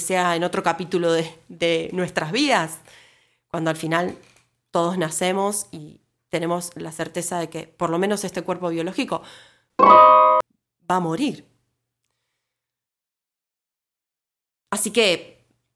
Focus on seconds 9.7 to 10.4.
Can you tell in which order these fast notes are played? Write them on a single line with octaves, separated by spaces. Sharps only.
C5 C#6 B5 D#5